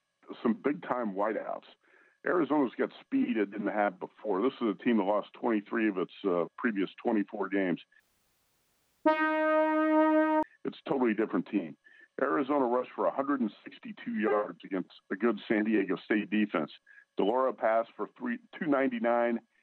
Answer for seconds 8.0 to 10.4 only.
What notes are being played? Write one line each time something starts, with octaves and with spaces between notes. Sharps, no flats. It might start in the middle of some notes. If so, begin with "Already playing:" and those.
D#4